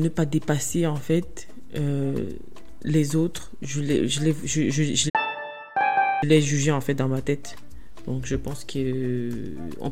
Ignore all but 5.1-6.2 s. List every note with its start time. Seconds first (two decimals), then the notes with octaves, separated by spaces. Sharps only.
5.15 A5
5.76 G5
5.81 G#5
5.97 G5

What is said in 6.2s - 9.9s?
les jugeais en fait dans ma tête. Donc je pense qu'on euh,